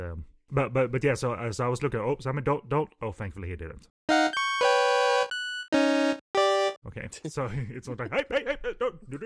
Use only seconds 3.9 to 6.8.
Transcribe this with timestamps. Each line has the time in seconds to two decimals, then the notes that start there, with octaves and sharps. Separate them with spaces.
4.09 D#4 F5 F#5
4.33 C#6 G6
4.61 B4 C#5 G5
5.31 F#6
5.72 C#4 D#4
6.35 G4 D5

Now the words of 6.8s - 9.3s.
Okay, so it's not like hey hey hey don't